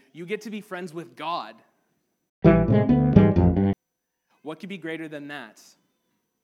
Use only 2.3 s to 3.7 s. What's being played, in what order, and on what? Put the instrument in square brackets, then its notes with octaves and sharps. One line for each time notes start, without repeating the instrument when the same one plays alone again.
[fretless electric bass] A#1 E3 G3
A2 C3 G#3
D2 B3
G#2 E3 G3 G#3
A1 F2
G2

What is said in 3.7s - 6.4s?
What could be greater than that?